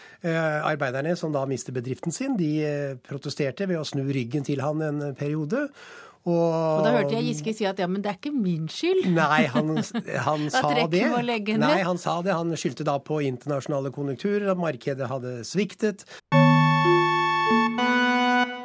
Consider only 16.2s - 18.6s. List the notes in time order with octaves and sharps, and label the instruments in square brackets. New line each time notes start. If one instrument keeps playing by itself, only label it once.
[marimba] D#3 B3 C#5 [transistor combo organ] A5 C#6
[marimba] F4
A#3 A4
[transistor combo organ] B3 F#5